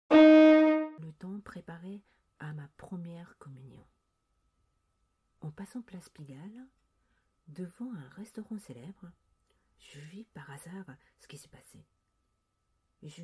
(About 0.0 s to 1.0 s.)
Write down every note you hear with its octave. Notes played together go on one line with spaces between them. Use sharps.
D#4